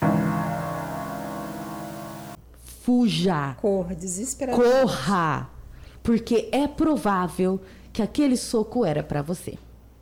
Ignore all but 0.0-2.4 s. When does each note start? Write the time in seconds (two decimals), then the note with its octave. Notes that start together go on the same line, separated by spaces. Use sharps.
0.02 G#1 C#2 D#3 E3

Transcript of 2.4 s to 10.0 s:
Fuja. Corra, desesperada. Corra. Porque é provável que aquele soco era pra você.